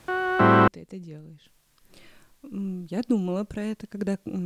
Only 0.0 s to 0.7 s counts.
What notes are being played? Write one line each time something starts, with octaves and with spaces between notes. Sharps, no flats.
F#4
A2 G3 C4 E4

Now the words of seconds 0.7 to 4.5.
ты это делаешь? Я думала про это, когда